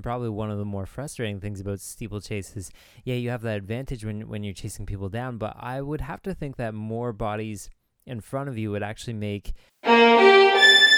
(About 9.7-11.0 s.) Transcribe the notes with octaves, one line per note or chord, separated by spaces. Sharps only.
A#3
G4
A6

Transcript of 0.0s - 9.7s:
probably one of the more frustrating things about steeplechase is, yeah, you have that advantage when when you're chasing people down, but I would have to think that more bodies in front of you would actually make